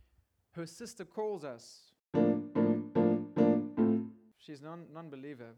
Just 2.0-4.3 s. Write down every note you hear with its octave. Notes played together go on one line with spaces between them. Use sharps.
A2 F3 A#3 D4
A2 F3 A#3 D4
A2 F3 A#3 D4
A2 F3 A#3 D4
A2 A3 C4 F4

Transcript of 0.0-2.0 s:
Her sister calls us.